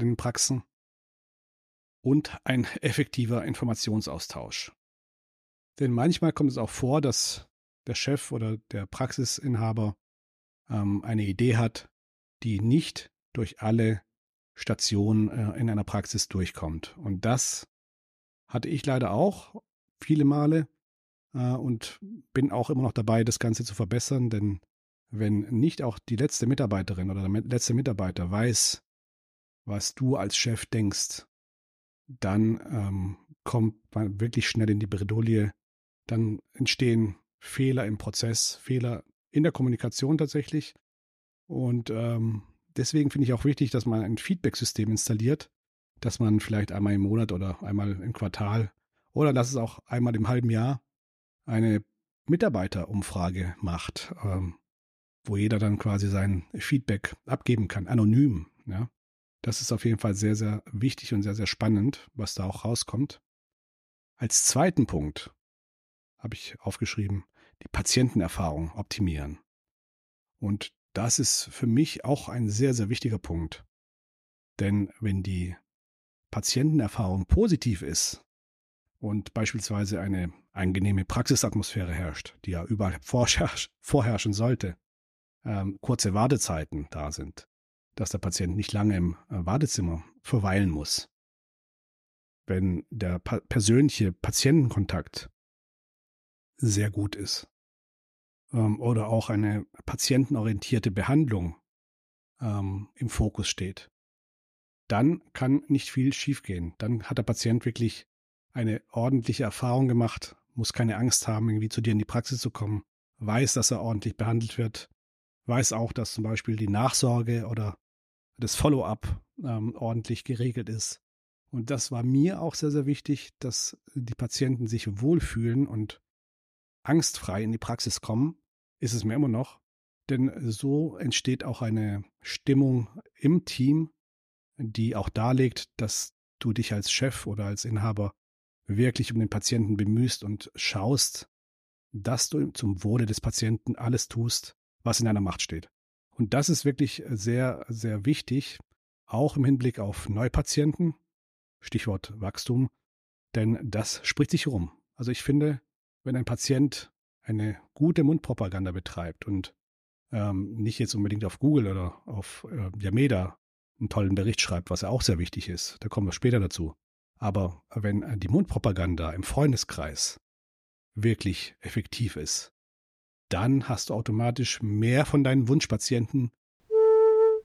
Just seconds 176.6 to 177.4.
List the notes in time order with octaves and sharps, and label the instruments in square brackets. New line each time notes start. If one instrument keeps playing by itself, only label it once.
[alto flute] A4